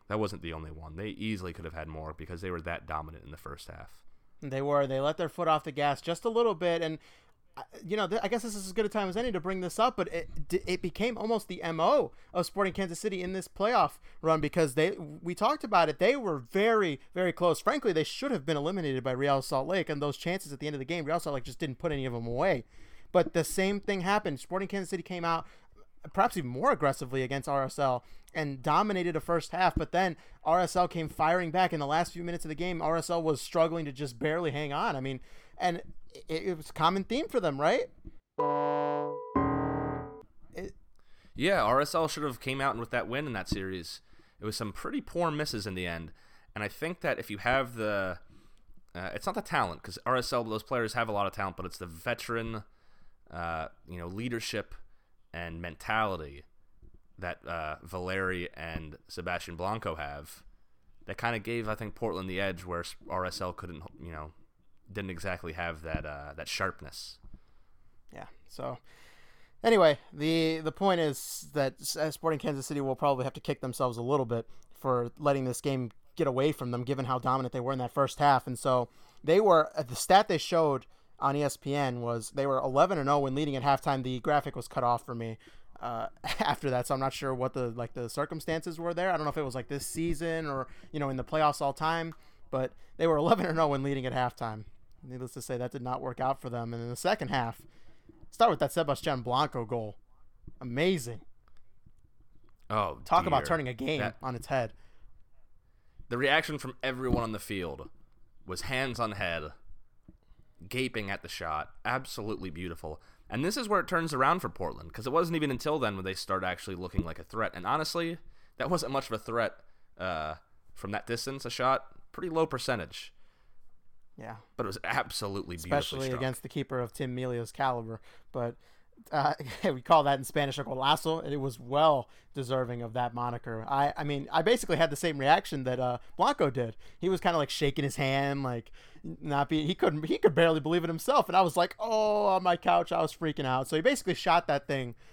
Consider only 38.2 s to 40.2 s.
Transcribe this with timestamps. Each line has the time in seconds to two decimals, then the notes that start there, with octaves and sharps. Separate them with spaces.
38.39 D3 A4 B4 B5
39.36 E1 D#3 C#4 C6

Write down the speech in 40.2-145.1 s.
It, yeah, RSL should have came out with that win in that series. It was some pretty poor misses in the end, and I think that if you have the, uh, it's not the talent because RSL those players have a lot of talent, but it's the veteran, uh, you know, leadership and mentality that uh, Valeri and Sebastian Blanco have. That kind of gave I think Portland the edge where RSL couldn't, you know, didn't exactly have that uh, that sharpness. Yeah. So anyway, the the point is that Sporting Kansas City will probably have to kick themselves a little bit for letting this game get away from them, given how dominant they were in that first half. And so they were uh, the stat they showed on ESPN was they were 11 and 0 when leading at halftime. The graphic was cut off for me uh, after that, so I'm not sure what the like the circumstances were there. I don't know if it was like this season or you know in the playoffs all time, but they were 11 and 0 when leading at halftime. Needless to say, that did not work out for them. And in the second half, start with that Sebastian Blanco goal, amazing. Oh, talk dear. about turning a game that, on its head. The reaction from everyone on the field was hands on head, gaping at the shot. Absolutely beautiful. And this is where it turns around for Portland because it wasn't even until then when they start actually looking like a threat. And honestly, that wasn't much of a threat uh, from that distance. A shot, pretty low percentage. Yeah, but it was absolutely especially struck. against the keeper of Tim Melia's caliber. But uh, we call that in Spanish a golazo, and it was well deserving of that moniker. I, I mean, I basically had the same reaction that uh, Blanco did. He was kind of like shaking his hand, like not be. He couldn't. He could barely believe it himself, and I was like, oh, on my couch, I was freaking out. So he basically shot that thing